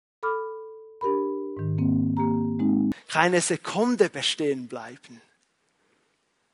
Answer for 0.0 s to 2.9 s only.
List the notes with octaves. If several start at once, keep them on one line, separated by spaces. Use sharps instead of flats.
A4 B5 D6 F6
D4 G4 A#4 B5
G#2 D#3
A#3 C4
A#3 G4 A#5
G#3 C4 D#4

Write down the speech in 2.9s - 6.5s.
keine Sekunde bestehen bleiben.